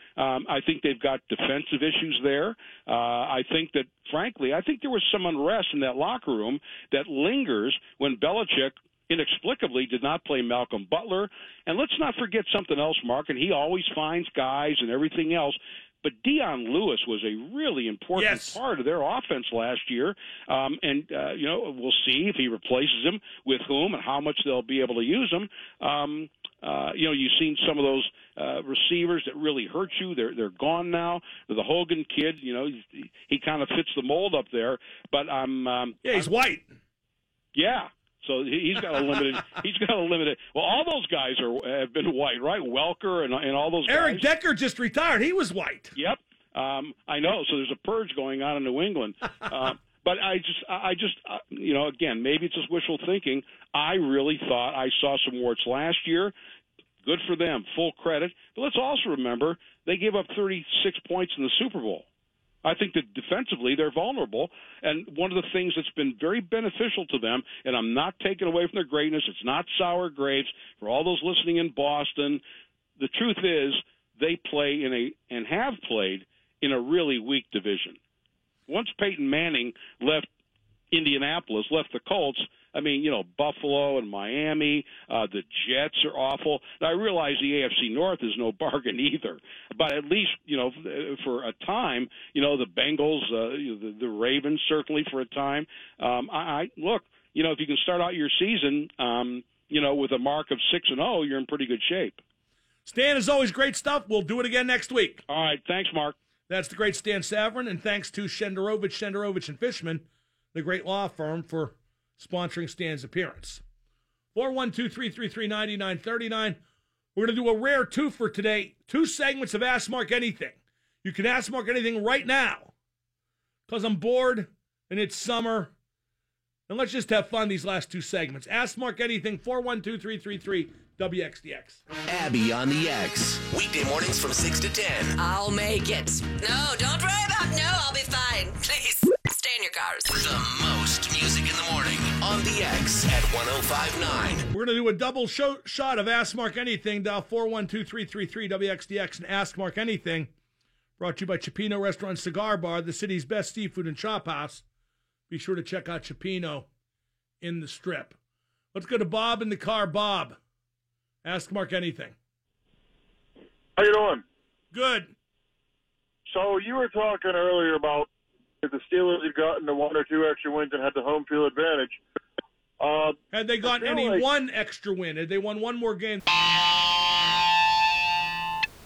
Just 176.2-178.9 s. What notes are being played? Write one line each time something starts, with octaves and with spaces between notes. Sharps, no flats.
A5 C6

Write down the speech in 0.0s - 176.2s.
Um, I think they've got defensive issues there. Uh, I think that, frankly, I think there was some unrest in that locker room that lingers when Belichick inexplicably did not play Malcolm Butler. And let's not forget something else, Mark, and he always finds guys and everything else but Dion Lewis was a really important yes. part of their offense last year. Um, and, uh, you know, we'll see if he replaces him with whom and how much they'll be able to use him. Um, uh, you know, you've seen some of those uh, receivers that really hurt you. They're they're gone now. The Hogan kid, you know, he, he kind of fits the mold up there. But I'm um, yeah, he's I'm, white. Yeah, so he's got a limited. he's got a limited. Well, all those guys are have been white, right? Welker and and all those. Guys. Eric guys. Decker just retired. He was white. Yep. Um, I know. So there's a purge going on in New England. uh, but I just, I just, uh, you know, again, maybe it's just wishful thinking. I really thought I saw some warts last year. Good for them, full credit. But let's also remember they gave up 36 points in the Super Bowl. I think that defensively they're vulnerable. And one of the things that's been very beneficial to them, and I'm not taking away from their greatness, it's not sour grapes for all those listening in Boston. The truth is they play in a and have played in a really weak division. Once Peyton Manning left Indianapolis, left the Colts, I mean, you know, Buffalo and Miami, uh, the Jets are awful. Now, I realize the AFC North is no bargain either, but at least, you know, for a time, you know, the Bengals, uh, the, the Ravens certainly for a time. Um, I, I look, you know, if you can start out your season, um, you know, with a mark of six and zero, you're in pretty good shape. Stan, is always, great stuff. We'll do it again next week. All right, thanks, Mark. That's the great Stan Savran, and thanks to Shenderovich, Shenderovich and Fishman, the great law firm, for sponsoring Stan's appearance. 412 333 9939. We're going to do a rare two for today. Two segments of Ask Mark Anything. You can ask Mark anything right now because I'm bored and it's summer. And let's just have fun these last two segments. Ask Mark anything, 412 333 WXDX. Abby on the X. Weekday mornings from 6 to 10. I'll make it. No, don't worry about no, I'll be fine. Please, stay in your cars. The most on the WXDX at 1059. We're going to do a double show, shot of Ask Mark Anything. Dial 412-333-WXDX and Ask Mark Anything. Brought to you by Cioppino Restaurant Cigar Bar, the city's best seafood and chop house. Be sure to check out Cioppino in the strip. Let's go to Bob in the car. Bob, ask Mark anything. How you doing? Good. So you were talking earlier about if the Steelers had gotten the one or two extra wins and had the home field advantage. Uh, Had they gotten any like- one extra win, had they won one more game,